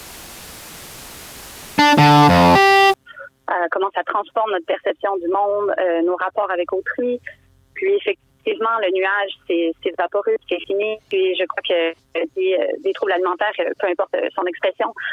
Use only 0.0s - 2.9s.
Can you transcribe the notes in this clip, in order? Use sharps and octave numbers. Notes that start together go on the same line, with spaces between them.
D4
D3
F2
G4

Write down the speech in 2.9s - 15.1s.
à comment ça transforme notre perception du monde, nos rapports avec autrui. Puis effectivement, le nuage, c'est vaporeux, c'est fini. Puis je crois que des, des, troubles alimentaires, peu importe son expression,